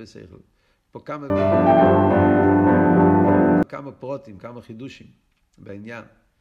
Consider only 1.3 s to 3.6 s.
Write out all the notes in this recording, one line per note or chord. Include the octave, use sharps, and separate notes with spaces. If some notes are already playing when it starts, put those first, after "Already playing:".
Already playing: G2 D5
E5
F3 B3 D4 E5
G5
G2 C5
F3 B3 D4
G2
F3 B3 D4
G2
F3 B3 D4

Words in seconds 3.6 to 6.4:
כמה פרוטים, כמה חידושים בעניין.